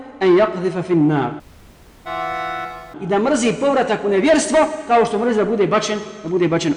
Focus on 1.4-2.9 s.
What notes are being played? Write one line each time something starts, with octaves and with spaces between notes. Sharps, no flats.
E3 F4 E5 F#5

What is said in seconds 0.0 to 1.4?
an النار fi an-nar.